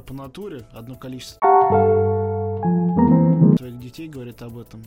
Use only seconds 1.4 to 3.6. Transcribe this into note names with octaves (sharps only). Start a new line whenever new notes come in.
G4 F5 F#5 A5 A#5 C#6
G2 A4 F5
F3 G#5
F2 G#3 A#3 B3 A#5
E3 C4
D3 D#3 F3 G#3 A#3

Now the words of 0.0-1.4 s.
по натуре, одно количество